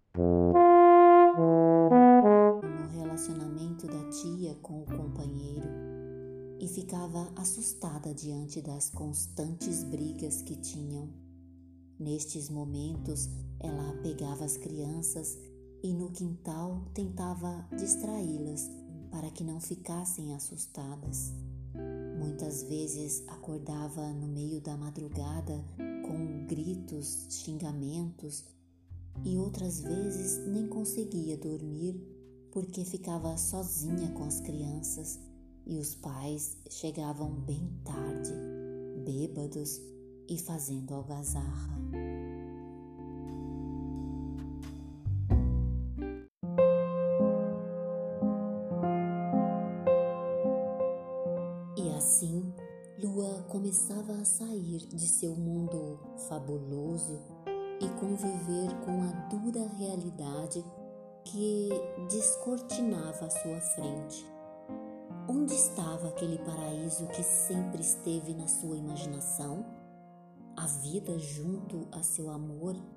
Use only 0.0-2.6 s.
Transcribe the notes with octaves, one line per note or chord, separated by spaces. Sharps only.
F2
F4
E3
B3
G#3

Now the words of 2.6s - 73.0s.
no relacionamento da tia com o companheiro e ficava assustada diante das constantes brigas que tinham. Nestes momentos, ela pegava as crianças e no quintal tentava distraí-las para que não ficassem assustadas. Muitas vezes acordava no meio da madrugada com gritos, xingamentos e outras vezes nem conseguia dormir porque ficava sozinha com as crianças e os pais chegavam bem tarde, bêbados e fazendo algazarra. Assim, Lua começava a sair de seu mundo fabuloso e conviver com a dura realidade que descortinava a sua frente. Onde estava aquele paraíso que sempre esteve na sua imaginação? A vida junto a seu amor,